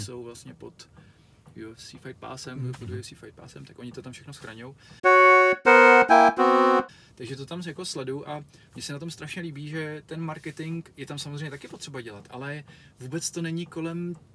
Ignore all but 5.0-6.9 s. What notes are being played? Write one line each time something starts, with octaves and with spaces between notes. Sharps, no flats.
F#4 C#5 F#5
B3 A#4 C5 F#5
A#3 E4 G5 G#5
B3 C4 F#4